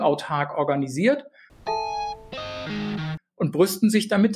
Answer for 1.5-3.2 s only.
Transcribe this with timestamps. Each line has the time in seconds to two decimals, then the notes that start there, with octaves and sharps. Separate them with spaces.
1.67 A4 E5 G#5 A5
2.33 C4 D#5
2.66 D#3 G#3
2.97 D#3